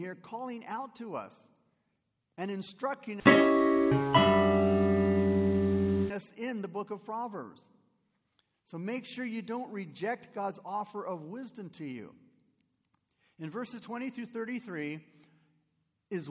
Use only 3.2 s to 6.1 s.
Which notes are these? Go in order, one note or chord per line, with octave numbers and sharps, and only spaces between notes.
C#4 E4 G4 C#5 D#5
C#3
F#2 F#3 G3 D4 E5 B5